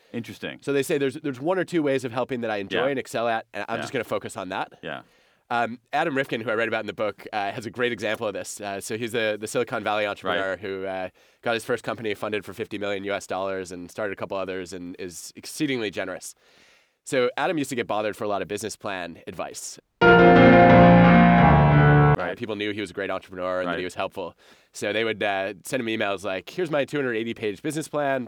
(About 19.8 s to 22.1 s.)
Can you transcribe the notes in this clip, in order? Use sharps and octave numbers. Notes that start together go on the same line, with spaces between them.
A#1 F4 A#4
C4 F4
A#2 C4 F4
C4 F4
A#1
A#2
D2
D3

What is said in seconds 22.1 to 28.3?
Uh, people knew he was a great entrepreneur and Right. that he was helpful. So they would uh, send him emails like, "Here's my 280 page business plan.